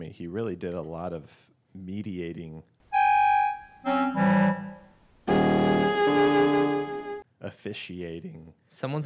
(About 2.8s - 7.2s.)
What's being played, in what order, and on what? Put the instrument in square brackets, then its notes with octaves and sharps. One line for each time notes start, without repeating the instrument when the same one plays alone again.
[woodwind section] G5 G#5
F#3 C4 C#4
A2 E3 F3 G3
[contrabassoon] D#1 [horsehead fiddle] G#4
[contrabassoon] D3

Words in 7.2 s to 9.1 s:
officiating. Someone's